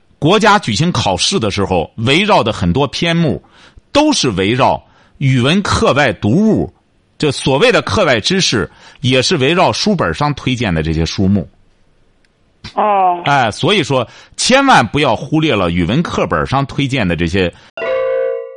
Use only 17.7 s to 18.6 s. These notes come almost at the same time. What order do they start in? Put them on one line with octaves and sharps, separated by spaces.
E5 A#4 C5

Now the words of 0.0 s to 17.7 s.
国家举行考试的时候，围绕的很多篇目，都是围绕语文课外读物，这所谓的课外知识，也是围绕书本上推荐的这些书目。哦，哎，所以说，千万不要忽略了语文课本上推荐的这些